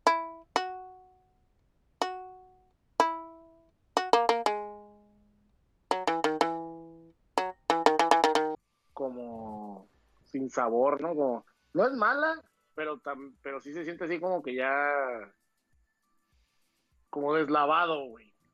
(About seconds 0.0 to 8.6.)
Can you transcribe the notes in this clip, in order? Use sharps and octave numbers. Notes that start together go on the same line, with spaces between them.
E4
F#4
F#4
E4
F#4
A#3
A#3
G#3
F#3
E3
D#3
E3
F#3
E3
D#3
E3
E3
D#3
D#3